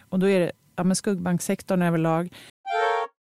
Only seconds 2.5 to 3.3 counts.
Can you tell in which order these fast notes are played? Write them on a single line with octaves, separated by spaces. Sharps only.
G5 F5 A4 A#4 C#5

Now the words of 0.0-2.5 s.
Och då är det ja, men skuggbanksektorn överlag,